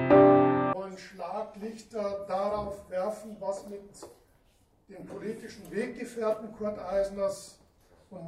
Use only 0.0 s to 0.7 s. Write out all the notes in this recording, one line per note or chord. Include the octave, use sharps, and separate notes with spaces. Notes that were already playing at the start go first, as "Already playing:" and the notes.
Already playing: F2 C3
C3 D4 G4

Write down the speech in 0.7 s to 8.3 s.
wollen Schlaglichter darauf werfen, was mit den politischen Weggefährten Kurt Eisners und